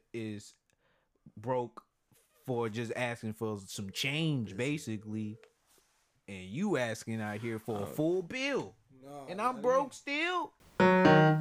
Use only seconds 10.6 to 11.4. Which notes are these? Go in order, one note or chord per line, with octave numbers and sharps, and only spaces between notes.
F#3
D#3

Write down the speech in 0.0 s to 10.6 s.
is broke for just asking for some change, basically, and you asking out here for a full bill, No, and I'm broke still.